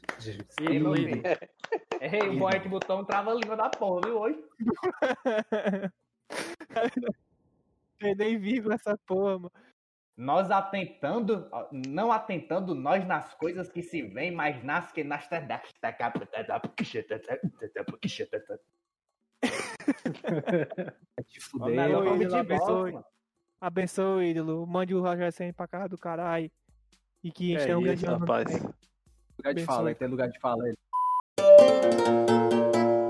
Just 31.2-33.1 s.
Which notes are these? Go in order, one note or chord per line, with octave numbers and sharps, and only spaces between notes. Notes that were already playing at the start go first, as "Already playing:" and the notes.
G3 D5
C4 G4
A4
A#2
A4
A#4
A#2
A#2 A4
A#2 G4
A#2 E4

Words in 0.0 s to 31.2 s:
Jesus. Ei, filho. Ei, o boy que botou um trava-língua da porra, viu, hoje? Tem nem vírgula essa porra, mano. Nós atentando, não atentando nós nas coisas que se veem, mas nas que nas Te é um ídolo, abençoe. Abençoe, ídolo. Mande o Roger Sen pra casa do caralho. E que a gente É um grande rapaz. Lugar de fala, tem lugar de fala aí.